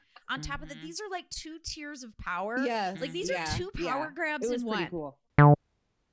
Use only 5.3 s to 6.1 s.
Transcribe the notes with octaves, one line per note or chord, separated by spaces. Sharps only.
D3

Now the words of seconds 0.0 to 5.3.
on top of that. Mhm. These are like two tiers of power. Yeah. like these yeah, are two power yeah. grabs It was in one. cool.